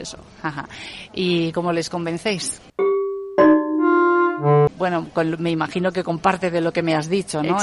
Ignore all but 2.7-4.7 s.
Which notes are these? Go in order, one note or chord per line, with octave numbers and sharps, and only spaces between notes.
G4
D#4 F#4 D5
F4
D3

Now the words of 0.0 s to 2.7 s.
eso. Ajá. ¿Y cómo les convencéis?